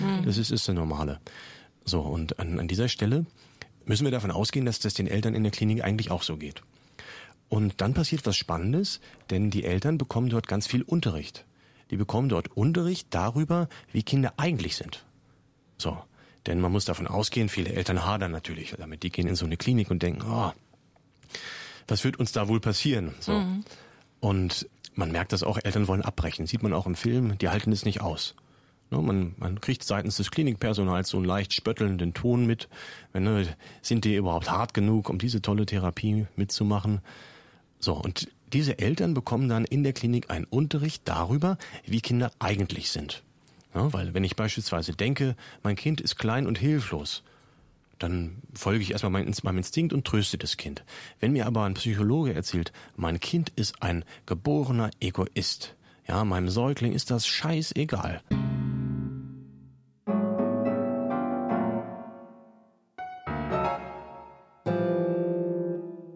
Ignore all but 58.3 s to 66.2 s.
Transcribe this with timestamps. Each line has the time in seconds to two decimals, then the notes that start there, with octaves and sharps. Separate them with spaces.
58.31 D2 C3 G#3
60.07 A2 F#3 G#3
60.38 A2 B3 D#4 G#4
60.65 G2 C#3 C#4 E5
61.10 E3 D4 F4 B4 G5 D6
61.30 C#4
61.49 F#2 A#2 F#3 A3 F#4 A#4
62.98 F#5
63.27 D2 A#3
63.49 C#2 F#3 A4 D#5 A5 E6
63.64 C#5 F5 G#5 A#5
64.66 E3 F3 G3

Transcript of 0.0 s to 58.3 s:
Mhm. Das ist, ist das Normale. So, und an, an dieser Stelle müssen wir davon ausgehen, dass das den Eltern in der Klinik eigentlich auch so geht. Und dann passiert was Spannendes, denn die Eltern bekommen dort ganz viel Unterricht. Die bekommen dort Unterricht darüber, wie Kinder eigentlich sind. So. Denn man muss davon ausgehen, viele Eltern hadern natürlich damit. Die gehen in so eine Klinik und denken, oh, was wird uns da wohl passieren? So. Mhm. Und man merkt das auch, Eltern wollen abbrechen. Sieht man auch im Film, die halten es nicht aus. Ne, man, man kriegt seitens des Klinikpersonals so einen leicht spöttelnden Ton mit. Wenn, ne, sind die überhaupt hart genug, um diese tolle Therapie mitzumachen? So, und diese Eltern bekommen dann in der Klinik einen Unterricht darüber, wie Kinder eigentlich sind. Ja, weil wenn ich beispielsweise denke, mein Kind ist klein und hilflos, dann folge ich erstmal meinem Instinkt und tröste das Kind. Wenn mir aber ein Psychologe erzählt, mein Kind ist ein geborener Egoist, ja, meinem Säugling ist das scheißegal.